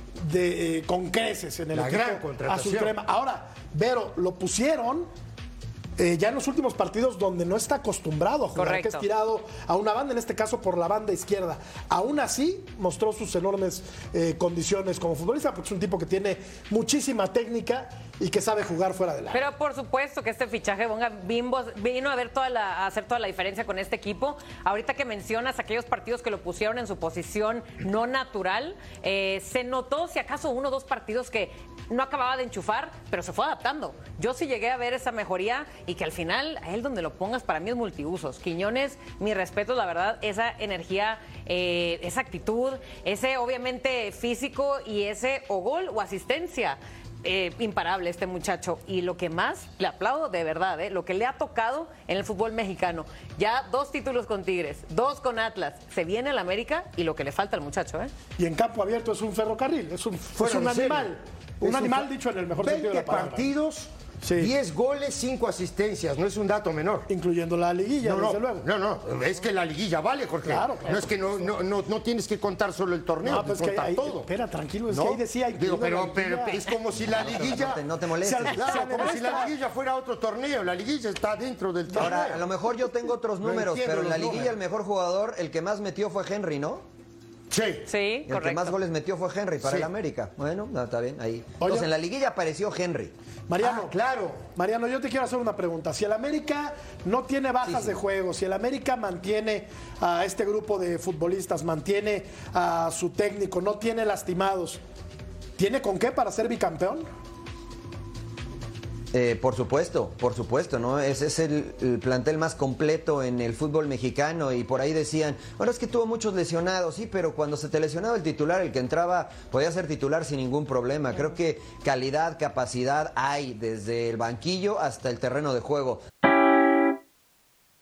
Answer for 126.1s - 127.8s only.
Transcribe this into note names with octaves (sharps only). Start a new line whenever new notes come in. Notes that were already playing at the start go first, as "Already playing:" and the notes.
C#4 E4 G4